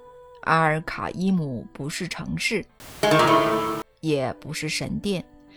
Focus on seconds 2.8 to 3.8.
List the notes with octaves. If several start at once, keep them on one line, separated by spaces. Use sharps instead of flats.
G#3
D#3
A#2
A2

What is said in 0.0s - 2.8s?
：“阿尔卡伊姆不是城市，